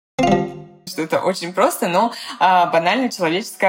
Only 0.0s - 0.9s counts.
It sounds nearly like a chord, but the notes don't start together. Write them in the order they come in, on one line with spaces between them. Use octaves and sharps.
C4 F4 G3 F3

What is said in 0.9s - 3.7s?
что это очень просто, но э, банальное человеческое